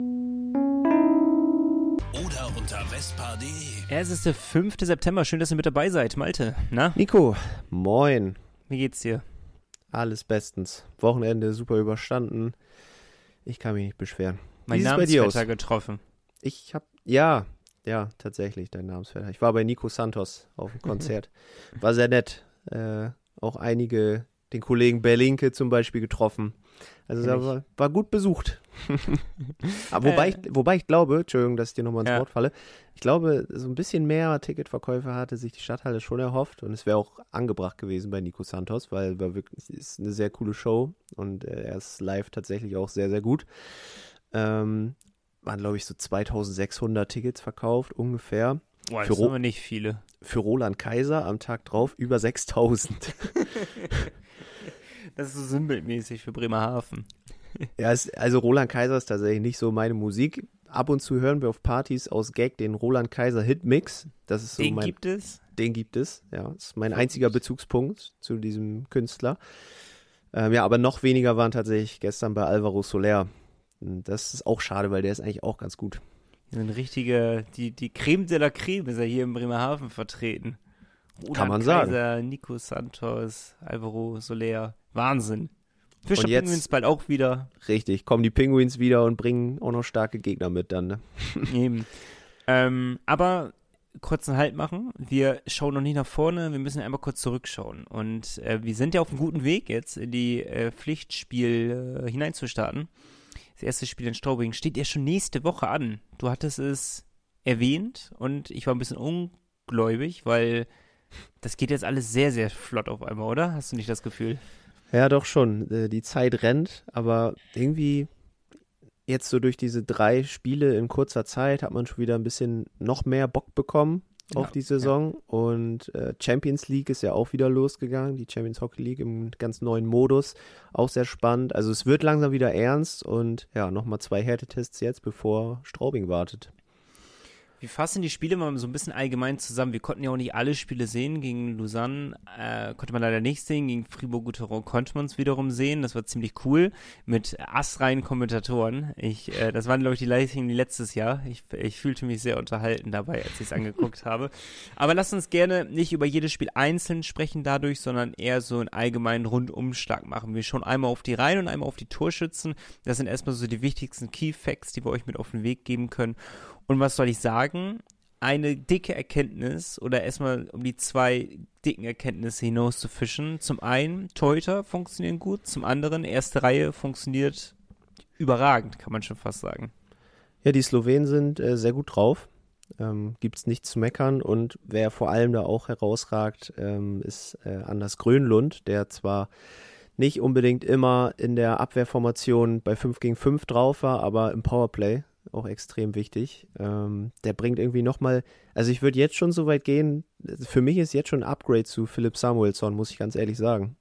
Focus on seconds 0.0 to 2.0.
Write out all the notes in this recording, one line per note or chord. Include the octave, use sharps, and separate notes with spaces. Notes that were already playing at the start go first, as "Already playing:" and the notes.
Already playing: B3
C#4
E4
D#4